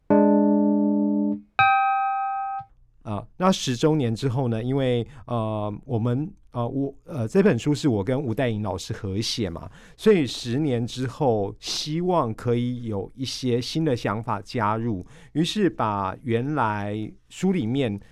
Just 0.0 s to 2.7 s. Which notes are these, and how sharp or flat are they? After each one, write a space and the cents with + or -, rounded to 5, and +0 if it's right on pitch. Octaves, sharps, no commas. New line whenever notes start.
G#3 +0 D4 +0
G5 +0 D#6 +35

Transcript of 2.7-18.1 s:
啊？那十周年之后呢？因为呃，我们呃，我呃，这本书是我跟吴岱颖老师合写嘛，所以十年之后希望可以有一些新的想法加入，于是把原来书里面。